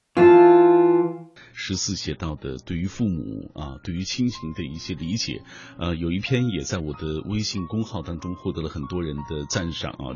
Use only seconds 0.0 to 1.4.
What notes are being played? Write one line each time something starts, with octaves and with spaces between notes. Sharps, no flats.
E3 F4 F5 A5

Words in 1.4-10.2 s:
十四写到的对于父母啊，对于亲情的一些理解。呃，有一篇也在我的微信公号当中获得了很多人的赞赏啊。